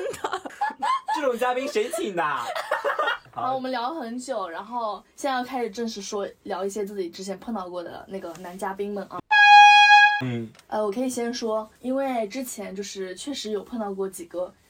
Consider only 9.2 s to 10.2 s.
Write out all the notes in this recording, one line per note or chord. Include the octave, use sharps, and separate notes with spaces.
G#5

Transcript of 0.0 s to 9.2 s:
的，这种嘉宾谁请的？好，我们聊了很久，然后现在要开始正式说聊一些自己之前碰到过的那个男嘉宾们啊。